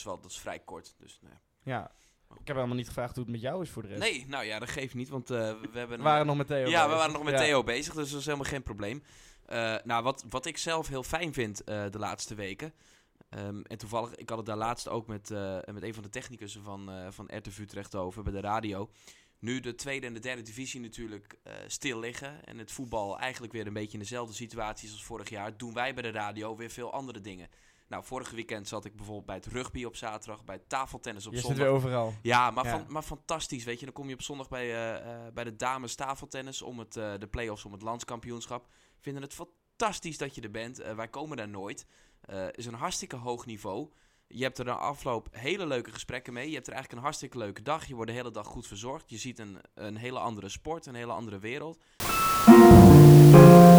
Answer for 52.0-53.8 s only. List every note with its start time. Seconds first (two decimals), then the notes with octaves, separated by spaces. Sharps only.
52.05 C#6 E6
52.47 A#3 B3 F4
52.71 C2 F#2 A2
52.90 D3
53.33 F3 G4 G#4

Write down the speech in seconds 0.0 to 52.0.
Is wel, dat is vrij kort. Dus, nee. Ja. Ik heb helemaal niet gevraagd hoe het met jou is voor de rest. nee, nou ja, dat geeft niet, want eh, we hebben... We waren nog met Theo Ja, we bezig. waren nog met Ja. Theo bezig, dus dat is helemaal geen probleem. Eh, nou, wat, wat ik zelf heel fijn vind eh, de laatste weken. Ehm, en toevallig, ik had het daar laatst ook met, eh, met een van de technicussen van, eh van RTV Utrecht over bij de radio. Nu de tweede en de derde divisie natuurlijk eh, stil liggen. En het voetbal eigenlijk weer een beetje in dezelfde situatie is als vorig jaar. Doen wij bij de radio weer veel andere dingen. Nou, vorige weekend zat ik bijvoorbeeld bij het rugby op zaterdag, bij het tafeltennis op Je zit zondag. weer overal. Ja, maar, Ja. Van, maar fantastisch, weet je. Dan kom je op zondag bij, bij de dames tafeltennis om het, de play-offs om het landskampioenschap. Vinden het fantastisch dat je er bent. Wij komen daar nooit. Eh is een hartstikke hoog niveau. Je hebt er na afloop hele leuke gesprekken mee. Je hebt er eigenlijk een hartstikke leuke dag. Je wordt de hele dag goed verzorgd. Je ziet een, een hele andere sport, een hele andere wereld.